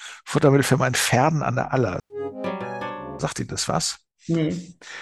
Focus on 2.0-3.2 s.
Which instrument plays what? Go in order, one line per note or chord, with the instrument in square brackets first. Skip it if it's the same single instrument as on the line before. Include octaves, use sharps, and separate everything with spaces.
[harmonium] G2 C#3 G#4
G#3 C4
[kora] F#3 G3
[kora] B2 [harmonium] G#5
[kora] D4 C5 C#5
[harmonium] D2 C#3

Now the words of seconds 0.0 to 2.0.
Futtermittelfirma in Pferden an der Aller.